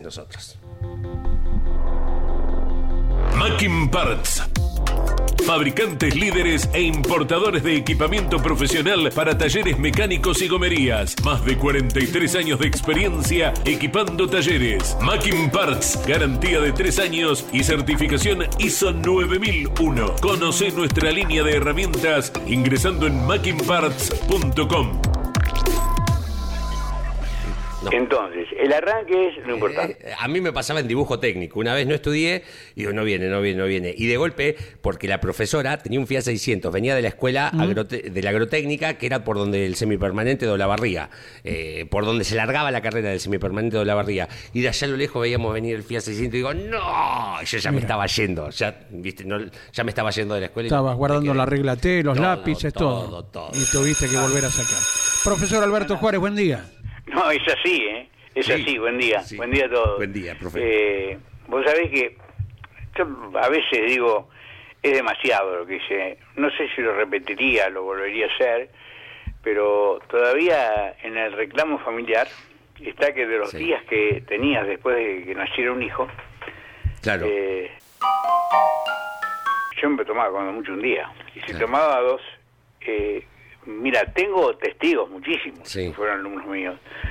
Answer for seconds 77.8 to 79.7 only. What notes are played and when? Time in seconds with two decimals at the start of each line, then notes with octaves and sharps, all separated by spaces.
78.01 G5 B5 D6 D#6
78.24 F5 C6
78.51 D#5 F#5 G5 A#5 C6 D6
78.86 G#5 F6 F7
79.22 E6 A6
79.46 C#6 G6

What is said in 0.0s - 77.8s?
nosotros. Mackin Parts. Fabricantes líderes e importadores de equipamiento profesional para talleres mecánicos y gomerías. Más de 43 años de experiencia equipando talleres. Macking Parts, garantía de 3 años y certificación ISO 9001. Conoce nuestra línea de herramientas ingresando en mackingparts.com. No. Entonces, el arranque es lo importante. Eh, a mí me pasaba en dibujo técnico. Una vez no estudié, digo, no viene, no viene, no viene. Y de golpe, porque la profesora tenía un FIA 600, venía de la escuela agrote- de la agrotécnica, que era por donde el semipermanente de Olavarría, eh, por donde se largaba la carrera del semipermanente de Olavarría. Y de allá a lo lejos veíamos venir el FIA 600 y digo, ¡no! Yo ya me estaba yendo, ya, viste, no, ya me estaba yendo de la escuela. y Estabas guardando la regla T, los Todo, lápices, todo. todo, todo. Y tuviste que volver a sacar. Profesor Alberto Juárez, buen día. No, es así, ¿eh? Es Sí, así, buen día. sí. Buen día a todos. Buen día, profe. Eh, vos sabés que yo a veces digo, es demasiado lo que hice. No sé si lo repetiría, lo volvería a hacer, pero todavía en el reclamo familiar está que de los Sí. días que tenías después de que naciera un hijo, Claro. eh,